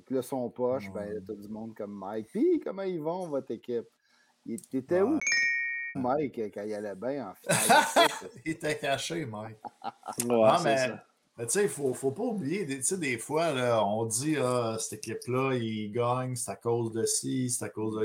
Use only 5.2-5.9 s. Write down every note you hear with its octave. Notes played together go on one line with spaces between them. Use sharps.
C#7
D7
A#6
C#7
D7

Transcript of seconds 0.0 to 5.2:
Puis là, son poche, ben, là, t'as du monde comme Mike. Puis comment ils vont, votre équipe? Il- T'étais où.